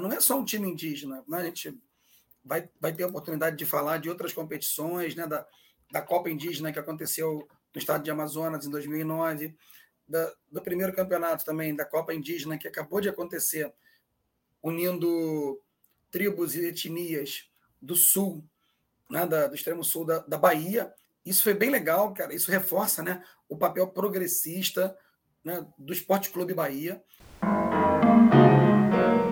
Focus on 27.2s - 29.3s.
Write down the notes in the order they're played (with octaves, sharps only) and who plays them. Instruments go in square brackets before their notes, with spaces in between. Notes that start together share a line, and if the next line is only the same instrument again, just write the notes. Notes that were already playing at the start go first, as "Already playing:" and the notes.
[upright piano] F#1
F2 D#3
[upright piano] G#2 [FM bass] A#3
[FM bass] C#3 [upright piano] F3 G#3 D#4 F#4
[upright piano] G#2
F#3 A#3